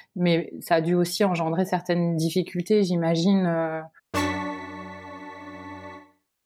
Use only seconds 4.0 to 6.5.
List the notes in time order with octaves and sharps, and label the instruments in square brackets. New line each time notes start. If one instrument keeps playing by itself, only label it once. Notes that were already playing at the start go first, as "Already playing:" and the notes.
[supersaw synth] F#2 D4 A5 C#6 B6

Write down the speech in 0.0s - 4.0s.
mais ça a dû aussi engendrer certaines difficultés, j'imagine, euh,